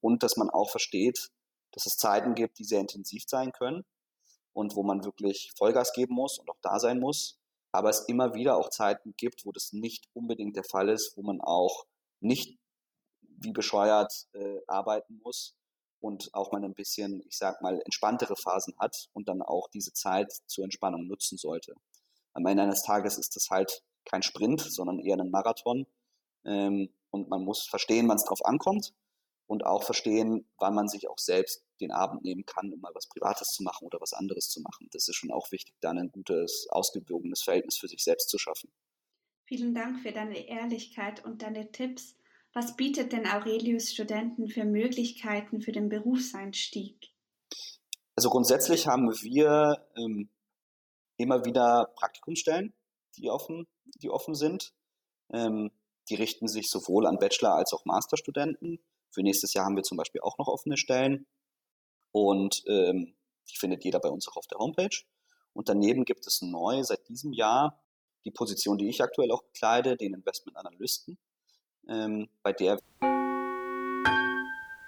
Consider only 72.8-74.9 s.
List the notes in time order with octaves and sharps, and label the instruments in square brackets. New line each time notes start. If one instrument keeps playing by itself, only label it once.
[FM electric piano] C4 C#6 [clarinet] F#4 [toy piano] C5 G#5
[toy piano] A5 [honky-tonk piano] G6